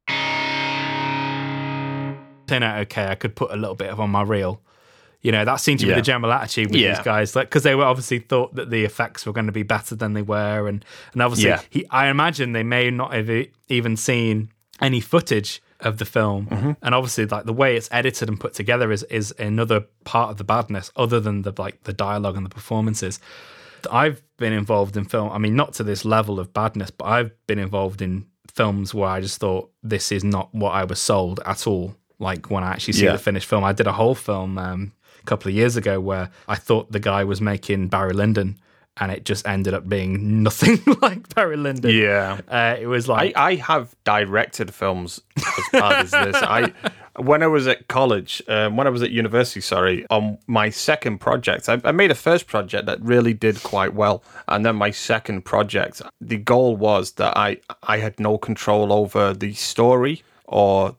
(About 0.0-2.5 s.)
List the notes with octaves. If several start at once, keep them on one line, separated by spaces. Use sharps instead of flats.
C#3 D#4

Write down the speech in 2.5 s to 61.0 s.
turn out okay. I could put a little bit of on my reel. You know, that seemed to be the general attitude with Yeah. these guys, like because they were obviously thought that the effects were going to be better than they were, and and obviously, Yeah. he, I imagine they may not have even seen any footage of the film, Mm-hmm. and obviously, like the way it's edited and put together is is another part of the badness, other than the like the dialogue and the performances. I've been involved in film. I mean, not to this level of badness, but I've been involved in films where I just thought this is not what I was sold at all. Like when I actually see Yeah. the finished film, I did a whole film um, a couple of years ago where I thought the guy was making Barry Lyndon, and it just ended up being nothing like Barry Lyndon. Yeah. uh, it was I, like I have directed films as bad as this. I when I was at college, um, when I was at university, sorry, on my second project, I, I made a first project that really did quite well, and then my second project, the goal was that I I had no control over the story or